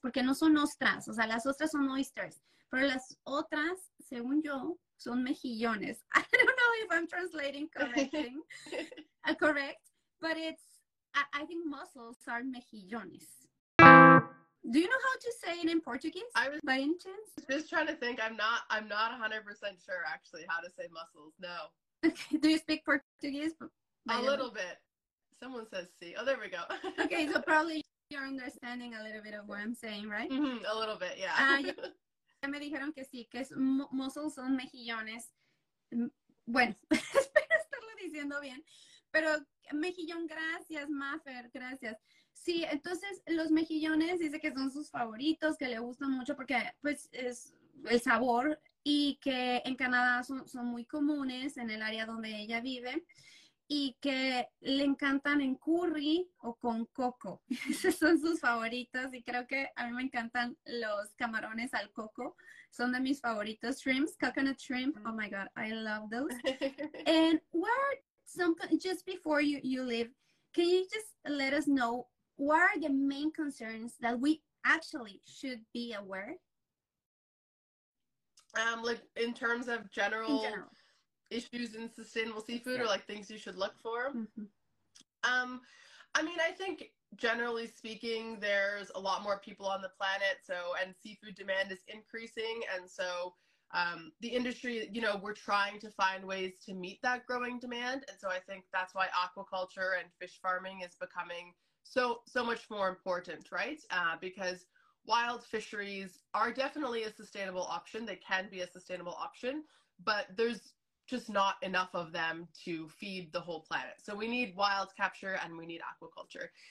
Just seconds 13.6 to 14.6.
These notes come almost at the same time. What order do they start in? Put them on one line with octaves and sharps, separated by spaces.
E4 E3 C4